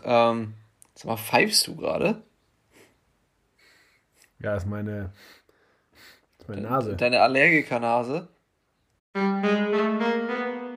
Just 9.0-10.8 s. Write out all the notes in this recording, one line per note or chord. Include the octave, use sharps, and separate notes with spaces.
G3
G#3
A3
A#3
B3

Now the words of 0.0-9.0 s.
ähm, sag mal, pfeifst du gerade? Ja, ist meine, ist meine Nase. Deine Allergikernase?